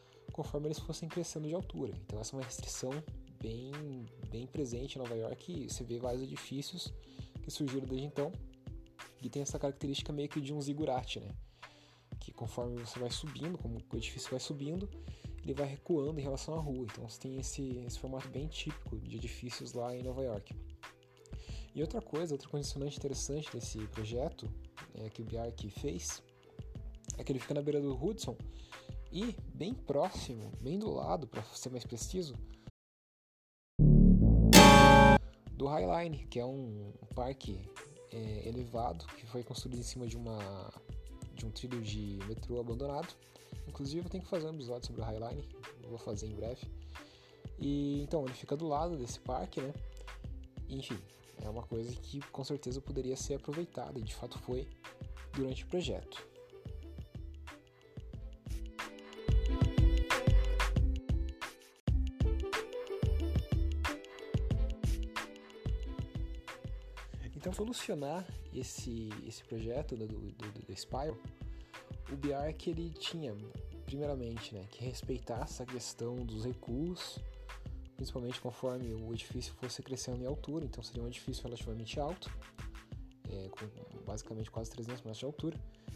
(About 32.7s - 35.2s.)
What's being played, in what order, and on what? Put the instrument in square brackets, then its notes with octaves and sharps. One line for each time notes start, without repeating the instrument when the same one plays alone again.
[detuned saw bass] D1
A1
[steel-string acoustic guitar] C#3 G3 A5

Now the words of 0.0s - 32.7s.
conforme eles fossem crescendo de altura. Então, essa é uma restrição bem, bem presente em Nova York você vê vários edifícios que surgiram desde então e tem essa característica meio que de um zigurate, né? Que conforme você vai subindo, como o edifício vai subindo, ele vai recuando em relação à rua. Então você tem esse, esse formato bem típico de edifícios lá em Nova York. E outra coisa, outro condicionante interessante desse projeto é, que o Bjark fez é que ele fica na beira do Hudson e bem próximo, bem do lado, para ser mais preciso,